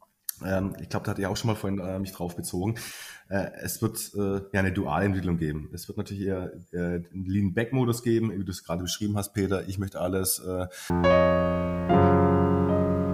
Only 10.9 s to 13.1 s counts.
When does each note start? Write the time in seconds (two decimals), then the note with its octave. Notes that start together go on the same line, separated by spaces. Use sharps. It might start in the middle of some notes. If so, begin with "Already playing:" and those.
Already playing: F2 F3
11.04 C#5
11.10 D#5
11.89 F#2 C#3 F3 F5
12.69 D#5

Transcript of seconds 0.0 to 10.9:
ähm, ich glaube, da hatte ich auch schon mal vorhin äh, mich drauf bezogen. Äh, es wird äh, ja eine Dualentwicklung geben. Es wird natürlich eher äh, einen Lean-Back-Modus geben, wie du es gerade beschrieben hast, Peter. Ich möchte alles äh,